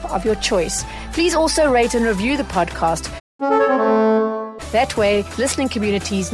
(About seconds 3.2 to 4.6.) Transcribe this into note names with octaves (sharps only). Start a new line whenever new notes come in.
C#4
A4
C#5
C4
A3